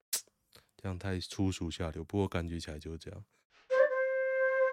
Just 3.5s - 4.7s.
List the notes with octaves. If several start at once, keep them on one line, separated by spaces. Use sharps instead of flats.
C5
D5
C5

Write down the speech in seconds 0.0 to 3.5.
这样太粗俗下流，不过感觉起来就是这样。